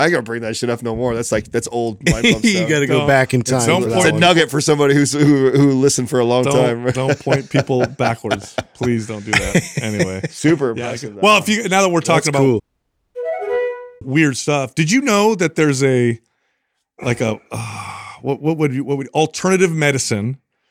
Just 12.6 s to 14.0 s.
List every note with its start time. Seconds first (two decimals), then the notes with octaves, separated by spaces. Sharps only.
13.16 B4
13.24 E5
13.32 F#5
13.40 G#4
13.49 B4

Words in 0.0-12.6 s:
I gotta bring that shit up no more. That's like that's old. Mind pump you got to go Don't- back in time. some for that It's a point- nugget for somebody who's who who listened for a long time. Don't, don't point people backwards. Please don't do that. Anyway. Super Yeah. impressive. Well, if you now that we're talking That's about cool.